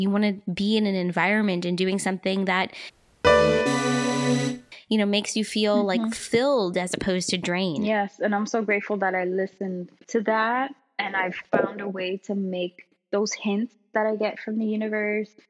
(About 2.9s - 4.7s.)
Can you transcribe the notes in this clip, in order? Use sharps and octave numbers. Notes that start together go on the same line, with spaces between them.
D#2 A3 B4 D5
C#3 B3 B6